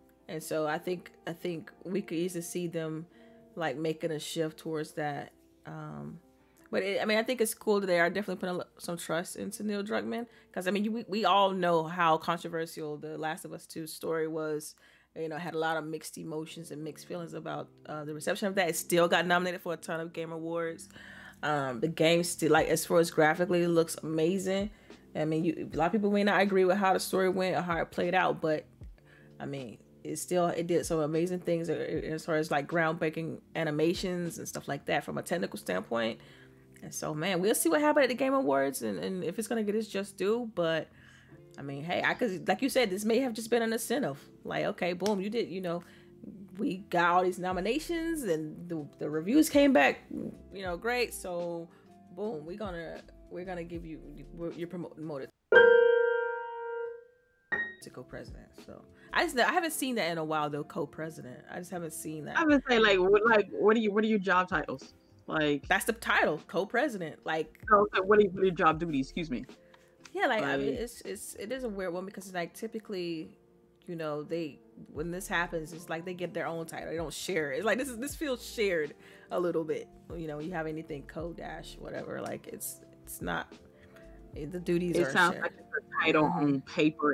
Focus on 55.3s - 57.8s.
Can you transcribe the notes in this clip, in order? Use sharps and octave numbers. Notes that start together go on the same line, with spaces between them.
A#4 B4 G6
A#6